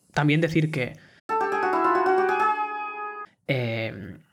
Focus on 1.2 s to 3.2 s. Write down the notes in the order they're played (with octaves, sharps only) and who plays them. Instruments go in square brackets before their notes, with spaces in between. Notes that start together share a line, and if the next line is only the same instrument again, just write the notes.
[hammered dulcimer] A4
G4
G#4
F#4
E4
F4
F#4
F#4
G4
G#4
G#4